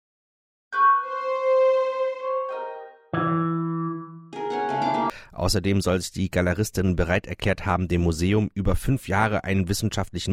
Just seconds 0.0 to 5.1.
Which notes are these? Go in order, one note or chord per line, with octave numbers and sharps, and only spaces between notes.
B4 C#6 G6
C5
C#5
A#4 D#5 G5
E3
G#4 A#4
C#4 C#5 F#5
C#3 A3
D4 E4 F5 D6
G3 A#3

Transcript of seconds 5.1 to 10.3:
Außerdem soll sich die Galeristin bereit erklärt haben, dem Museum über fünf Jahre einen wissenschaftlichen